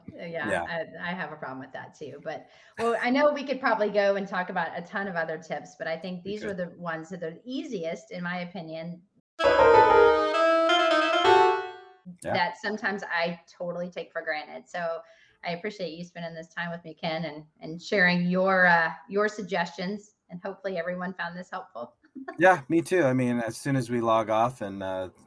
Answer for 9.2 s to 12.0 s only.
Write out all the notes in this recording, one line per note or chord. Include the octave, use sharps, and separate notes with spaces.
E4
D#4 B4 C#5
A#4 C5
A4 B4
G#4 A#4
E4
F4
E4
D#4
E4
F4
F#4 G4 A4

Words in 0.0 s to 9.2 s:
Uh, yeah, yeah. I, I, have a problem with that too. But well, I know we could probably go and talk about a ton of other tips, but I think these are the ones that are the easiest, in my opinion,